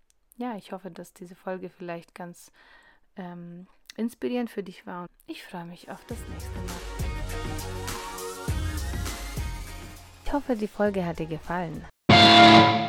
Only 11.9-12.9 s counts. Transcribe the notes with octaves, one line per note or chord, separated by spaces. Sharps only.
A2 F5